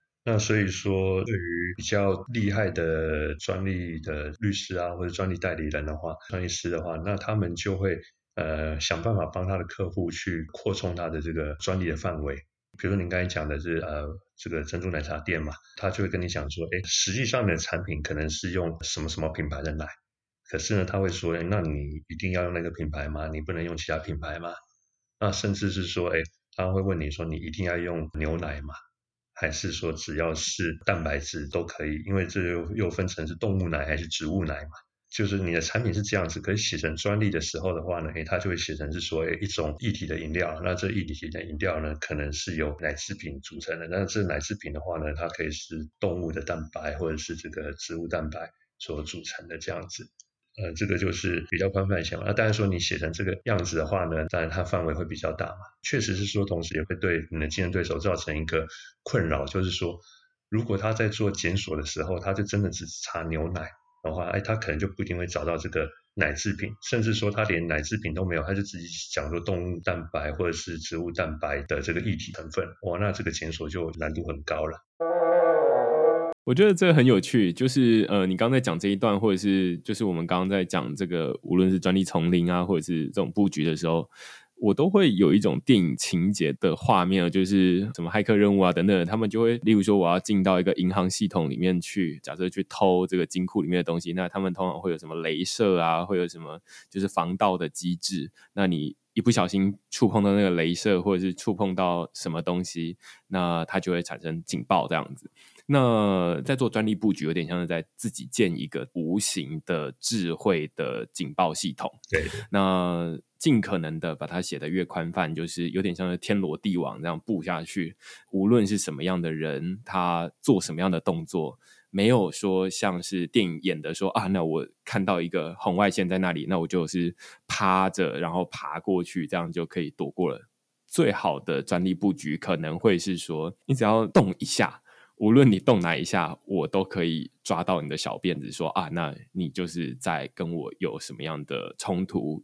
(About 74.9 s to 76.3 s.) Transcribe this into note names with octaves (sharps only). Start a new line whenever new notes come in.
E3
F3
E3
F3
E3
D#3
C#3
B2
A#2
D#3
E3
E3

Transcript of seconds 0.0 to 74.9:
那所以说，对于比较厉害的专利的律师啊，或者专利代理人的话，专利师的话，那他们就会呃想办法帮他的客户去扩充他的这个专利的范围。比如说您刚才讲的是呃这个珍珠奶茶店嘛，他就会跟你讲说，哎，实际上的产品可能是用什么什么品牌的奶。可是呢，他会说，哎，那你一定要用那个品牌吗？你不能用其他品牌吗？那甚至是说，哎，他会问你说，你一定要用牛奶吗？还是说只要是蛋白质都可以？因为这又又分成是动物奶还是植物奶嘛？就是你的产品是这样子，可以写成专利的时候的话呢，哎，它就会写成是说，一种液体的饮料。那这液体的饮料呢，可能是由奶制品组成的。那这奶制品的话呢，它可以是动物的蛋白或者是这个植物蛋白所组成的这样子。呃，这个就是比较宽泛些嘛。那当然说你写成这个样子的话呢，当然它范围会比较大嘛。确实是说，同时也会对你的竞争对手造成一个困扰，就是说，如果他在做检索的时候，他就真的只查牛奶的话，哎，他可能就不一定会找到这个奶制品，甚至说他连奶制品都没有，他就自己讲说动物蛋白或者是植物蛋白的这个液体成分，哇，那这个检索就难度很高了。